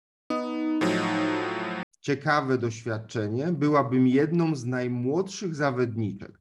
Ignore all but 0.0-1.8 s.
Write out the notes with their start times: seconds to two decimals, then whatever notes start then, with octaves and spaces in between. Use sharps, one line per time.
0.30 B3 D#4
0.81 A2 F3 F#3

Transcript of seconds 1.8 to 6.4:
Ciekawe doświadczenie. Byłabym jedną z najmłodszych zawodniczek.